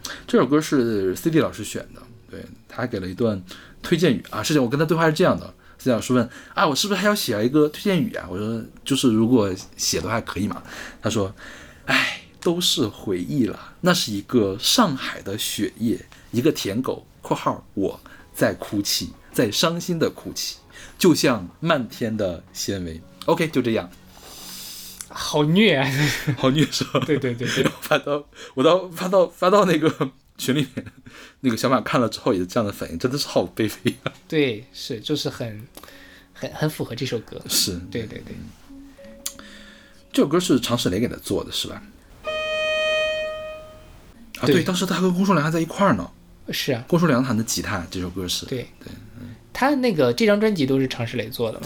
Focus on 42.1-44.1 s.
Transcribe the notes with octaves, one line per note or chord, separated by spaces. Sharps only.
D#5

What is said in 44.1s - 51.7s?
啊，对对，当时他跟龚书良还在一块儿呢。是啊，郭书良弹的吉他，这首歌是对对，他那个这张专辑都是常石磊做的嘛？